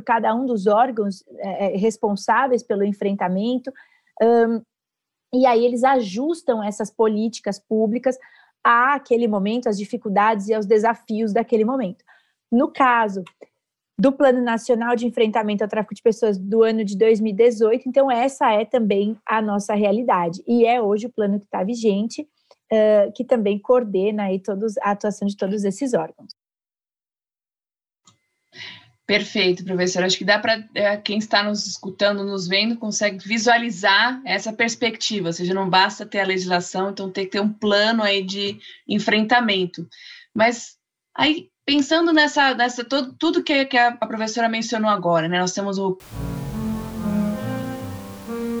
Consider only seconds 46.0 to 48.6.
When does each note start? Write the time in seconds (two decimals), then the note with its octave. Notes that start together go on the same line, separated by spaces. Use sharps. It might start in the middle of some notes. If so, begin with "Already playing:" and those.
46.11 A#1 C#3
46.48 F1 A3
46.96 F3 G#3
47.34 A#2 C4
47.77 G2
48.26 A#3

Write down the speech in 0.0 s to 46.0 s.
cada um dos órgãos é, é responsáveis pelo enfrentamento. Um, e aí eles ajustam essas políticas públicas àquele momento, às dificuldades e aos desafios daquele momento. No caso do Plano Nacional de Enfrentamento ao Tráfico de Pessoas do ano de 2018, então essa é também a nossa realidade. E é hoje o plano que está vigente, uh, que também coordena aí todos, a atuação de todos esses órgãos. Perfeito, professor. Acho que dá para é, quem está nos escutando, nos vendo, consegue visualizar essa perspectiva. Ou seja, não basta ter a legislação, então tem que ter um plano aí de enfrentamento. Mas aí pensando nessa, nessa todo, tudo que, que a, professora mencionou agora, né? Nós temos o,